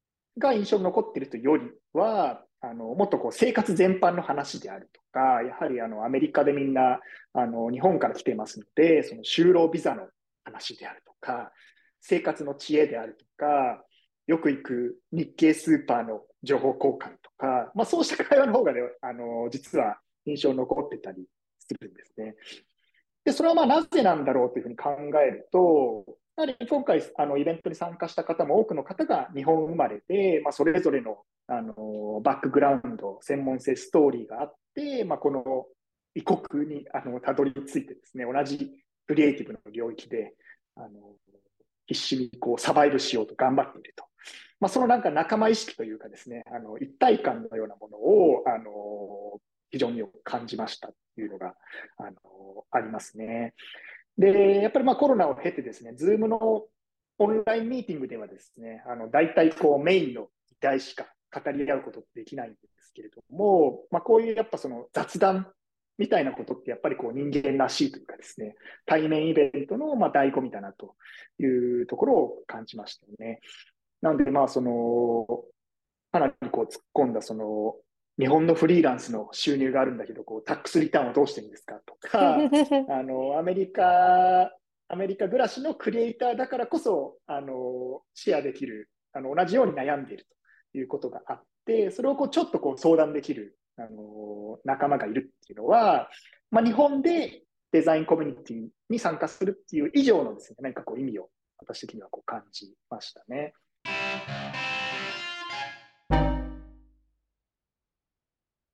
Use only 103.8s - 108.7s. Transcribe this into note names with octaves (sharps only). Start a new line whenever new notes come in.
G3 E4
C#2
C4 E4
G3 E4
F4
F5 G#5
G#1 E3 C4 D#4 D5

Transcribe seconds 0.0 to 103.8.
が印象に残っているというよりは、あの、もっとこう生活全般の話であるとか、やはりあのアメリカでみんな、あの、日本から来てますので、その就労ビザの話であるとか、生活の知恵であるとか、よく行く日系スーパーの情報交換とか、まあそうした会話の方がね、あの、実は印象に残ってたりするんですね。で、それはまあなぜなんだろうというふうに考えると、やはり今回、あの、イベントに参加した方も多くの方が日本生まれで、まあ、それぞれの、あの、バックグラウンド、専門性、ストーリーがあって、まあ、この異国に、あの、たどり着いてですね、同じクリエイティブの領域で、あの、必死にこう、サバイブしようと頑張っていると。まあ、そのなんか仲間意識というかですね、あの、一体感のようなものを、あの、非常によく感じましたというのが、あの、ありますね。で、やっぱりまあコロナを経てですね、ズームのオンラインミーティングではですね、あの、大体こうメインの議題しか語り合うことできないんですけれども、まあこういうやっぱその雑談みたいなことってやっぱりこう人間らしいというかですね、対面イベントのまあ醍醐味だなというところを感じましたよね。なのでまあその、かなりこう突っ込んだその日本のフリーランスの収入があるんだけど、こう、タックスリターンをどうしてるんですかとか、あの、アメリカアメリカ暮らしのクリエイターだからこそ、あの、シェアできる、あの、同じように悩んでいるということがあって、それをこう、ちょっとこう、相談できる、あの、仲間がいるっていうのは、まあ、日本でデザインコミュニティに参加するっていう以上のですね、何かこう、意味を私的にはこう感じましたね。